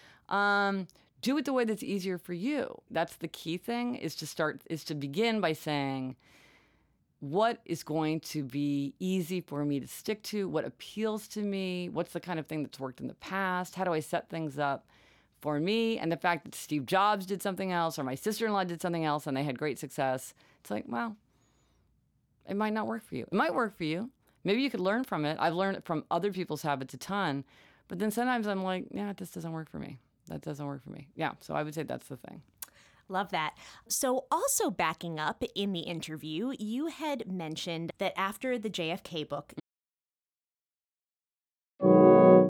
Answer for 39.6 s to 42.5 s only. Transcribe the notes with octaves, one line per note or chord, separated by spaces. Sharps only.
B1 D#3 F#3 G#3 B3 C#5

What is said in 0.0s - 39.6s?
Um, do it the way that's easier for you. That's the key thing is to start, is to begin by saying, what is going to be easy for me to stick to, what appeals to me, what's the kind of thing that's worked in the past, how do I set things up for me, and the fact that Steve Jobs did something else or my sister in law did something else and they had great success. It's like, well, it might not work for you. It might work for you. Maybe you could learn from it. I've learned from other people's habits a ton, but then sometimes I'm like, yeah, this doesn't work for me. That doesn't work for me. Yeah, so I would say that's the thing. Love that. So, also backing up in the interview, you had mentioned that after the JFK book